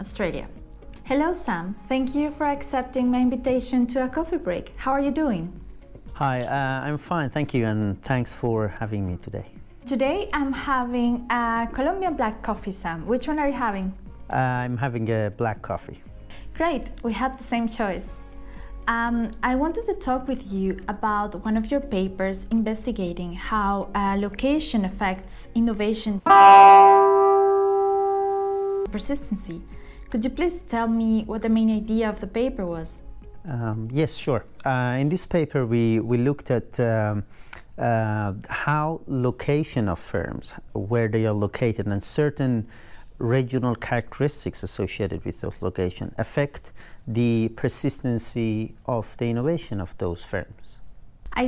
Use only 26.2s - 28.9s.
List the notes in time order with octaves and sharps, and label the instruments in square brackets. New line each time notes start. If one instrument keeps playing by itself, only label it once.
[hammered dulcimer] E4 G4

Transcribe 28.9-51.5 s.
persistency. Could you please tell me what the main idea of the paper was? Um, yes, sure. Uh, in this paper, we, we looked at um, uh, how location of firms, where they are located, and certain regional characteristics associated with those location affect the persistency of the innovation of those firms. I